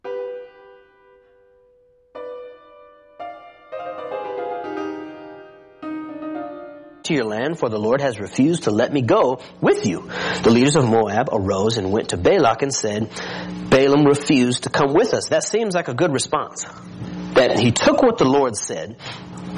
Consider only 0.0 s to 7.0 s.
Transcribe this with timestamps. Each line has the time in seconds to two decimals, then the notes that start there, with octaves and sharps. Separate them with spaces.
0.04 G4 B4
2.15 B4 D5
3.20 D5 F5
3.72 C5 D#5
3.79 F5
3.85 C5 D#5
3.98 B4 D5
4.11 G#4 C5
4.24 G4 B4
4.38 F4 G#4
4.51 F4 G#4
4.64 D#4 G4
4.77 D#4 G4
5.82 D#4
6.09 D4
6.22 D#4
6.35 D4 F4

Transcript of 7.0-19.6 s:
to your land, for the Lord has refused to let me go with you. The leaders of Moab arose and went to Balak and said, Balaam refused to come with us. That seems like a good response. That he took what the Lord said,